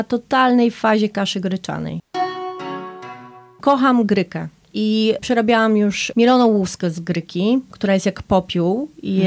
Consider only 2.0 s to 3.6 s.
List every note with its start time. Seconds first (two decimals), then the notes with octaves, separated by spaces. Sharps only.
2.14 B2 F#4
2.59 F#3 A3 C#4
3.02 B2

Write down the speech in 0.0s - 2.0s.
totalnej fazie kaszy gryczanej.